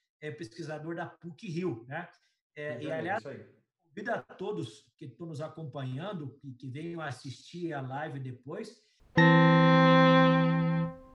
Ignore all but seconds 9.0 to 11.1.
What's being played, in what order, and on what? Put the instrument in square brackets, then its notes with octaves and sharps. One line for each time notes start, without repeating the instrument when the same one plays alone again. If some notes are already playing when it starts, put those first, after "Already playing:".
[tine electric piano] E3 A5 A#6 [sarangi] C4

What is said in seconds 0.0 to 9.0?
é, pesquisador da PUC Rio, né? É, e aliás, convido a todos que estão nos acompanhando e que venham assistir a live depois,